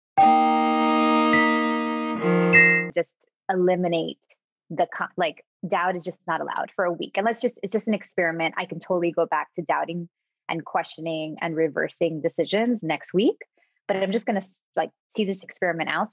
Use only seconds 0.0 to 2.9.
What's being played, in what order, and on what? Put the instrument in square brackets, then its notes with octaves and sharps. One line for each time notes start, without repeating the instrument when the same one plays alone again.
[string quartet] A#3 D#4 [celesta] G5
[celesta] B6
[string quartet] D#3 F3
[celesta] A#6 C7 E7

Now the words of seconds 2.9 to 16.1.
just eliminate the like doubt is just not allowed for a week. And let's just it's just an experiment. I can totally go back to doubting and questioning and reversing decisions next week. But i'm just going to like see this experiment out.